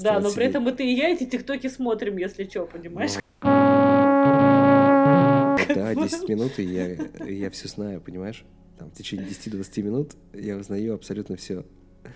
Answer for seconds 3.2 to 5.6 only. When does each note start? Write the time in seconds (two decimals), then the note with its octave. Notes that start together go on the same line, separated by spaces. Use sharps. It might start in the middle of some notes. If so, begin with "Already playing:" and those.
3.45 G#2 B2 C#4
4.25 C#3
4.33 D3
4.39 A2 C#3
5.05 D3
5.13 F3
5.20 B2 D3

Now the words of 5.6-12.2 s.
Ну, да, бы. 10 минут, и я, я все знаю, понимаешь? Там, в течение 10-20 минут я узнаю абсолютно все.